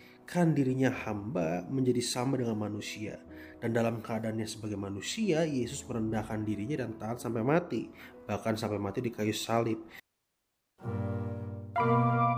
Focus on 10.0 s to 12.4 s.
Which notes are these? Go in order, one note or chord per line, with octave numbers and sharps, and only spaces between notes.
G2 A#2
B2 A#3 F5 B5 D6